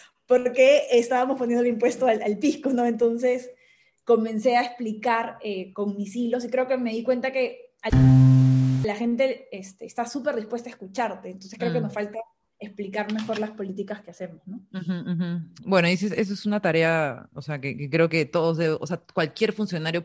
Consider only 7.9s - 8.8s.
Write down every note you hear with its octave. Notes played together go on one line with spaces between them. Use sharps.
C3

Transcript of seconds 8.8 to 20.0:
la gente este, está súper dispuesta a escucharte. Entonces creo que nos mm. falta explicar mejor las políticas que hacemos, ¿no? Bueno, eso es una tarea, o sea, que, creo que todos, o sea, cualquier funcionario